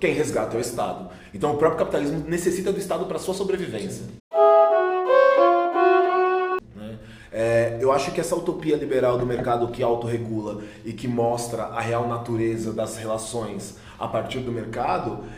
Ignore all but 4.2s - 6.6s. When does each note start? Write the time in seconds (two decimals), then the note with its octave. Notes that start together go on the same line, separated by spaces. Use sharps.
4.34 G#4 E5
4.73 F#4
5.07 C5 C#5
5.41 F4
5.74 F4 F#4
6.08 F#4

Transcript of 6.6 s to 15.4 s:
né? É, eu acho que essa utopia liberal do mercado que autorregula e que mostra a real natureza das relações a partir do mercado,